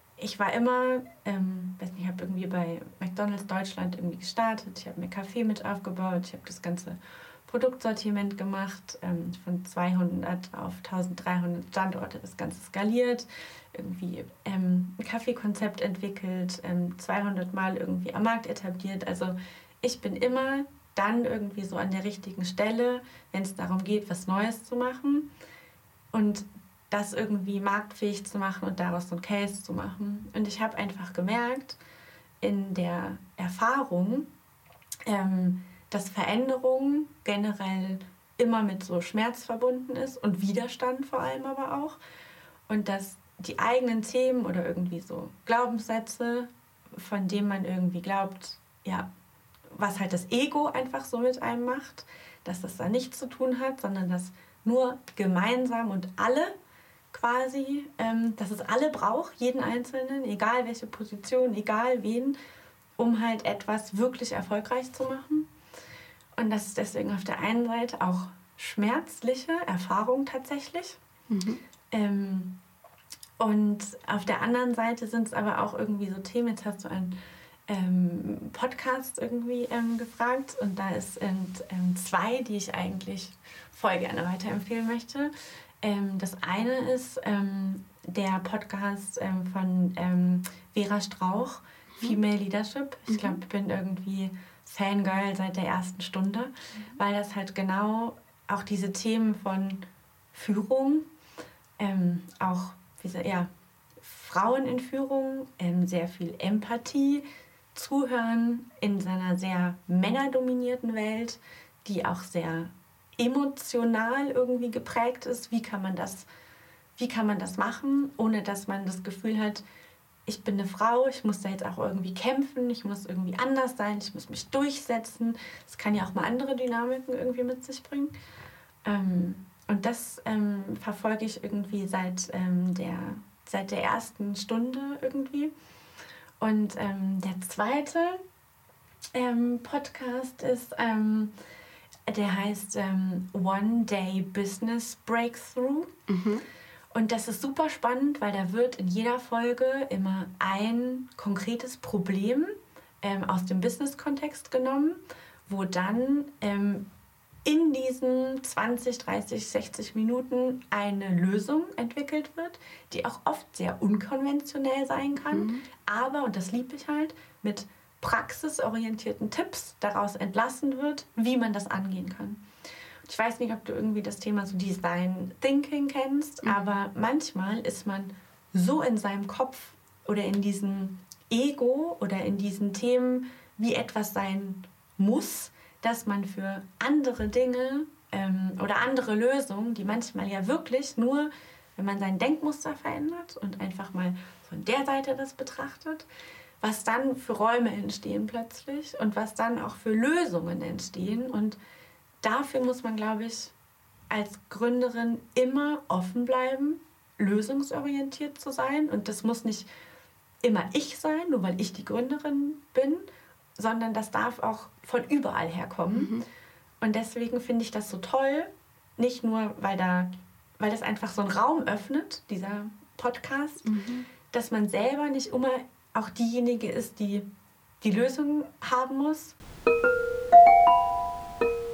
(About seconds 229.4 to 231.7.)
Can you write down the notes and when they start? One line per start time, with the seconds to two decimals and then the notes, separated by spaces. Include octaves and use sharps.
229.67 A#4
229.84 B4
230.32 F5
230.47 G5
230.67 B5
231.41 A#4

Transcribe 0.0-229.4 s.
ich war immer, ähm, weiß nicht, ich habe irgendwie bei McDonald's Deutschland irgendwie gestartet. Ich habe mir Kaffee mit aufgebaut. Ich habe das ganze Produktsortiment gemacht, ähm, von 200 auf 1300 Standorte das Ganze skaliert, irgendwie ähm, ein Kaffeekonzept entwickelt, ähm, 200 Mal irgendwie am Markt etabliert. Also ich bin immer dann irgendwie so an der richtigen Stelle, wenn es darum geht, was Neues zu machen. Und das irgendwie marktfähig zu machen und daraus so ein Case zu machen. Und ich habe einfach gemerkt in der Erfahrung, ähm, dass Veränderung generell immer mit so Schmerz verbunden ist und Widerstand vor allem aber auch. Und dass die eigenen Themen oder irgendwie so Glaubenssätze, von denen man irgendwie glaubt, ja, was halt das Ego einfach so mit einem macht, dass das da nichts zu tun hat, sondern dass nur gemeinsam und alle quasi, ähm, dass es alle braucht, jeden Einzelnen, egal welche Position, egal wen, um halt etwas wirklich erfolgreich zu machen. Und das ist deswegen auf der einen Seite auch schmerzliche Erfahrung tatsächlich. Mhm. Ähm, und auf der anderen Seite sind es aber auch irgendwie so Themen, jetzt hast du einen ähm, Podcast irgendwie ähm, gefragt und da sind ähm, zwei, die ich eigentlich voll gerne weiterempfehlen möchte. Ähm, das eine ist ähm, der Podcast ähm, von ähm, Vera Strauch, mhm. Female Leadership. Ich glaube, ich bin irgendwie Fangirl seit der ersten Stunde, mhm. weil das halt genau auch diese Themen von Führung, ähm, auch ja, Frauen in Führung, ähm, sehr viel Empathie, Zuhören in seiner sehr männerdominierten Welt, die auch sehr emotional irgendwie geprägt ist. Wie kann man das, wie kann man das machen, ohne dass man das Gefühl hat, ich bin eine Frau, ich muss da jetzt auch irgendwie kämpfen, ich muss irgendwie anders sein, ich muss mich durchsetzen. Das kann ja auch mal andere Dynamiken irgendwie mit sich bringen. Ähm, und das ähm, verfolge ich irgendwie seit, ähm, der, seit der ersten Stunde irgendwie. Und der zweite Podcast ist Der heißt ähm, One Day Business Breakthrough. Mhm. Und das ist super spannend, weil da wird in jeder Folge immer ein konkretes Problem ähm, aus dem Business-Kontext genommen, wo dann ähm, in diesen 20, 30, 60 Minuten eine Lösung entwickelt wird, die auch oft sehr unkonventionell sein kann, mhm. aber, und das liebe ich halt, mit praxisorientierten Tipps daraus entlassen wird, wie man das angehen kann. Ich weiß nicht, ob du irgendwie das Thema so Design Thinking kennst, mhm. aber manchmal ist man so in seinem Kopf oder in diesem Ego oder in diesen Themen, wie etwas sein muss, dass man für andere Dinge ähm, oder andere Lösungen, die manchmal ja wirklich nur, wenn man sein Denkmuster verändert und einfach mal von der Seite das betrachtet, was dann für Räume entstehen plötzlich und was dann auch für Lösungen entstehen. Und dafür muss man, glaube ich, als Gründerin immer offen bleiben, lösungsorientiert zu sein. Und das muss nicht immer ich sein, nur weil ich die Gründerin bin, sondern das darf auch von überall herkommen. Mhm. Und deswegen finde ich das so toll, nicht nur, weil, da, weil das einfach so einen Raum öffnet, dieser Podcast, mhm. dass man selber nicht immer auch diejenige ist, die die Lösung haben muss,